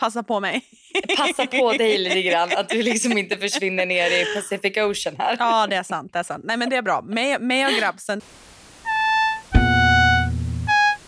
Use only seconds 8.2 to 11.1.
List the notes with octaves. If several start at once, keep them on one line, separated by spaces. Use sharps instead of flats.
A5
E2 A#2 F#5
G#5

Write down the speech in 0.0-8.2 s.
passa på mig. Passa på dig lite grann, att du liksom inte försvinner ner i Pacific Ocean här. Ja, det är sant. Det är sant. Nej, men det är bra. Mig, mig och grabbsen.